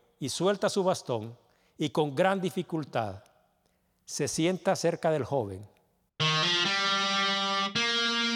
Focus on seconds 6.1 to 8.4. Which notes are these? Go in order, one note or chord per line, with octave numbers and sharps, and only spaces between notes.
D#3
F3
G3
A#3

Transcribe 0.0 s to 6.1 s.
y suelta su bastón y con gran dificultad se sienta cerca del joven